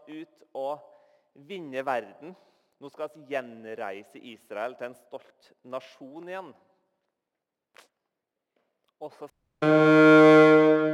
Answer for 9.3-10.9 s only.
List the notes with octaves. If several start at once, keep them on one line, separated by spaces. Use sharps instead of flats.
D#3